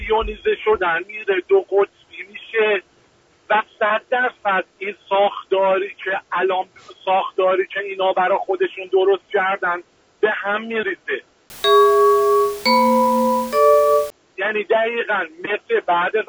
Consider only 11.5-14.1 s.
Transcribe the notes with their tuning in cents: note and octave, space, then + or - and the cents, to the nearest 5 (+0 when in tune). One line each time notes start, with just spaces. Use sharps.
G#4 -25 E5 +10 C#6 +25
A#3 -15 C5 -25 B5 +0
A4 +0 D5 +0 D6 -35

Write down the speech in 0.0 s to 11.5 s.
یونیزه شدن میره دو قطبی میشه. و صد درصد این ساختاری که الان ساختاری که اینا برای خودشون درست کردن به هم میریزه.